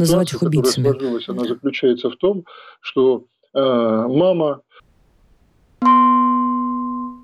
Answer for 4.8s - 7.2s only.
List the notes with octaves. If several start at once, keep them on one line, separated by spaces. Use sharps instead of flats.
B3 C6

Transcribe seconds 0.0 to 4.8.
называть их убийцами. Она заключается в том, что мама